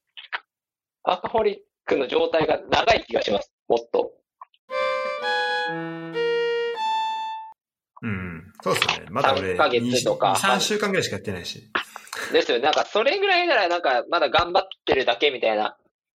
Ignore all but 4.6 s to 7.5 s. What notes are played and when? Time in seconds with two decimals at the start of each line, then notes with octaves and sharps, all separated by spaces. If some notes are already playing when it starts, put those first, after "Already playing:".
4.71 C5 D5
5.21 B4 G#5
5.68 E3
6.14 A#4
6.77 A5